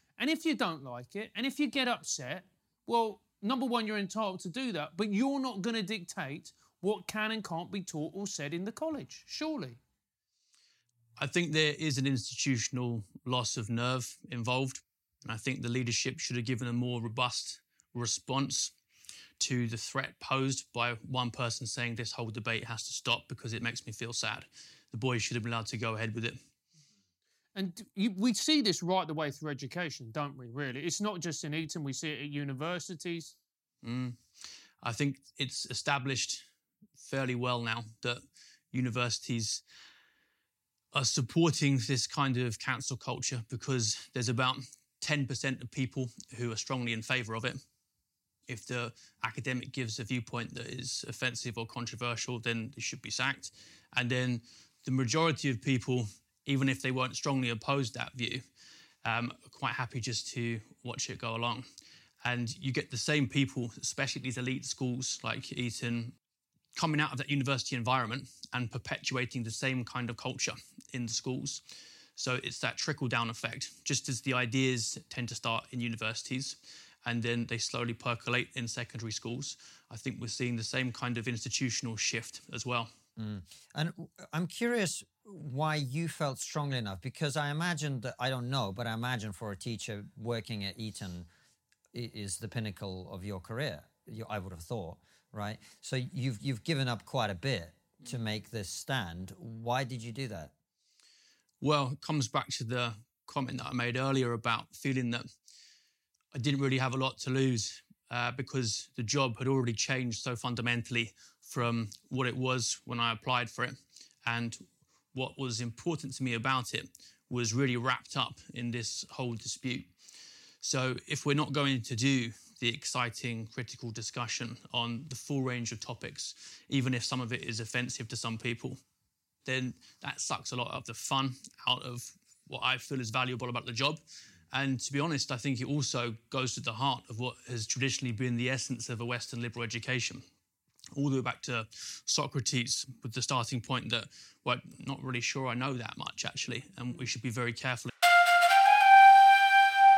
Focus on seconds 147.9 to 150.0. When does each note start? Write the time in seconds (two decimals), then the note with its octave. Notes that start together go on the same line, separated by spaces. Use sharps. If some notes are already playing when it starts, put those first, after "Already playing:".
148.03 F5
148.26 F5
148.41 F5
148.50 G5
148.66 G#5
148.81 G5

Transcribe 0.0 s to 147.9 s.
And if you don't like it, and if you get upset, well, number one, you're entitled to do that, but you're not going to dictate what can and can't be taught or said in the college, surely. I think there is an institutional loss of nerve involved. And I think the leadership should have given a more robust response to the threat posed by one person saying this whole debate has to stop because it makes me feel sad. The boys should have been allowed to go ahead with it. And you, we see this right the way through education, don't we, really? It's not just in Eton, we see it at universities. Mm. I think it's established fairly well now that universities are supporting this kind of cancel culture because there's about 10% of people who are strongly in favour of it. If the academic gives a viewpoint that is offensive or controversial, then they should be sacked. And then the majority of people, even if they weren't strongly opposed that view, um, are quite happy just to watch it go along. And you get the same people, especially these elite schools like Eton, coming out of that university environment and perpetuating the same kind of culture in the schools. So it's that trickle down effect, just as the ideas tend to start in universities and then they slowly percolate in secondary schools. I think we're seeing the same kind of institutional shift as well. Mm. And I'm curious why you felt strongly enough because I imagine that I don't know, but I imagine for a teacher working at Eton is the pinnacle of your career. I would have thought, right? So you've you've given up quite a bit to make this stand. Why did you do that? Well, it comes back to the comment that I made earlier about feeling that I didn't really have a lot to lose uh, because the job had already changed so fundamentally from what it was when I applied for it. And what was important to me about it was really wrapped up in this whole dispute. So, if we're not going to do the exciting critical discussion on the full range of topics, even if some of it is offensive to some people, then that sucks a lot of the fun out of what I feel is valuable about the job. And to be honest, I think it also goes to the heart of what has traditionally been the essence of a Western liberal education. All the way back to Socrates, with the starting point that, well, not really sure I know that much actually, and we should be very careful